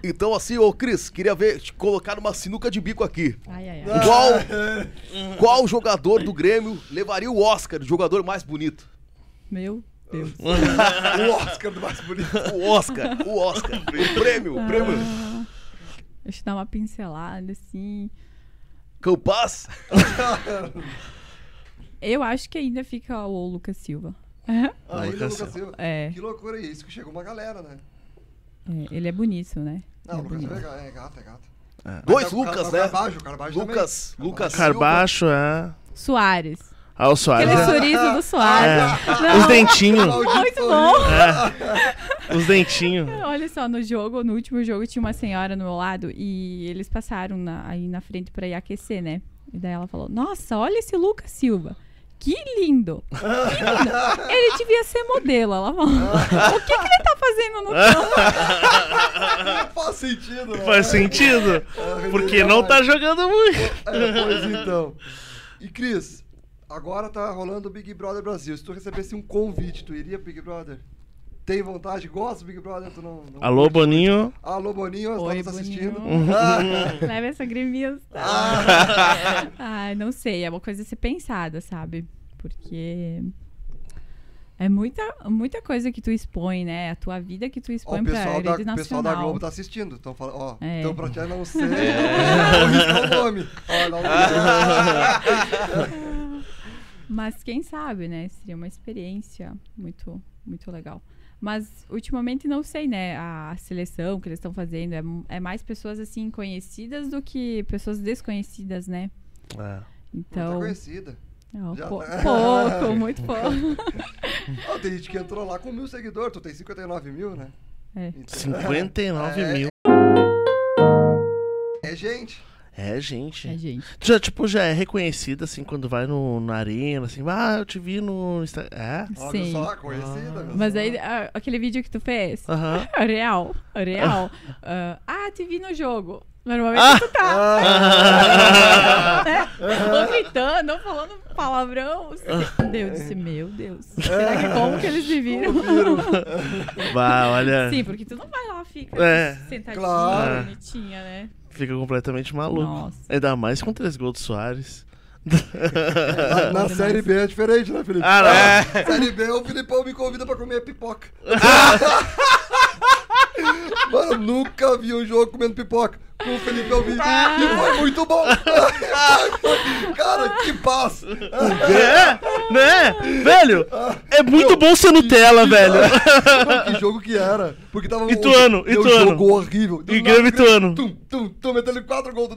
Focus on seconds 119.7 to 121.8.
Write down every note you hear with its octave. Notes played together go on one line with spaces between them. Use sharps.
G#2 G3 C4 F4 G#4
A#4
C5
G#2 D#3 A#3 D#4 A#4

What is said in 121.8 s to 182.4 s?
É gente. É, gente. é gente. Tu já, tipo, já é reconhecida, assim, quando vai no, na arena, assim, ah, eu te vi no Instagram. É? Olha Sim. só, conhecida. viu Mas aí, ah, aquele vídeo que tu fez, Aham. real, real. Ah, ah, te vi no jogo. Normalmente Ah! tu tá Ah, né? Ou gritando, ou falando palavrão. Deus disse, meu Deus. Será que como que eles me viram? Bah, olha. Sim, porque tu não vai lá, fica É. sentadinha, Claro. bonitinha, né? Fica completamente maluco. Nossa. Ainda mais com três gols do Soares. na, na série B é diferente, né, Felipe? Ah, não. É. Série B, o Filipão me convida pra comer pipoca. Mano, eu nunca vi um jogo comendo pipoca com o Felipe Alvim. E foi muito bom. Cara, que paz. É, né? Velho, é muito bom ser Nutella, velho. Não, que jogo que era. Porque tava Ituano, deu Ituano. jogo horrível. E Grêmio Ituano. Tum, tum, tum, metendo quatro gols.